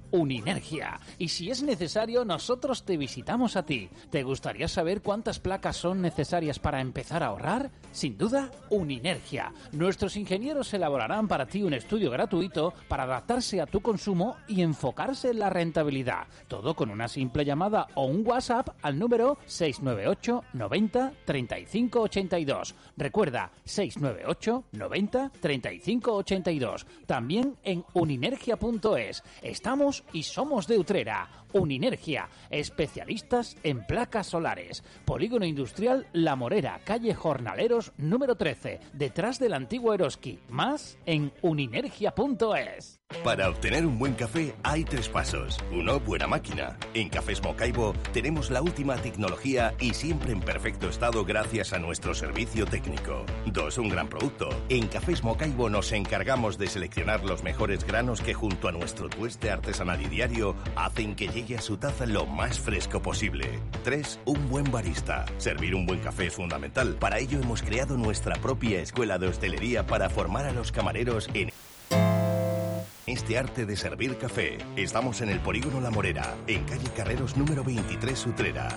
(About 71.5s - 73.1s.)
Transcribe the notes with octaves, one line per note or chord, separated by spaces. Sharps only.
G#2 F3 E4 C5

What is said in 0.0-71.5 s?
Uninergia. Y si es necesario, nosotros te visitamos a ti. ¿Te gustaría saber cuántas placas son necesarias para empezar a ahorrar? Sin duda, Uninergia. Nuestros ingenieros elaborarán para ti un estudio gratuito para adaptarse a tu consumo y enfocarse en la rentabilidad. Todo con una simple llamada o un WhatsApp al número 698 90 35 82. Recuerda 698 90 35 82. También en uninergia.es. Estamos y somos de Utrera. Uninergia, especialistas en placas solares. Polígono Industrial La Morera, calle Jornaleros número 13, detrás del antiguo Eroski. Más en uninergia.es. Para obtener un buen café hay tres pasos. Uno, buena máquina. En Cafés Mocaibo tenemos la última tecnología y siempre en perfecto estado gracias a nuestro servicio técnico. Dos, un gran producto. En Cafés Mocaibo nos encargamos de seleccionar los mejores granos que junto a nuestro tueste artesanal y diario hacen que llegue a su taza lo más fresco posible. Tres, un buen barista. Servir un buen café es fundamental. Para ello hemos creado nuestra propia escuela de hostelería para formar a los camareros en